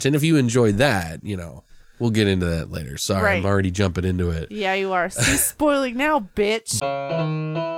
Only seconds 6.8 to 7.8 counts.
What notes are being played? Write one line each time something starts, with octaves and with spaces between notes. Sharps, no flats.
C#3
E3
D#3
E3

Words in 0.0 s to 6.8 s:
And if you enjoy that, you know, we'll get into that later. Sorry, I'm already jumping into it. yeah, you are. See, spoiling now, bitch.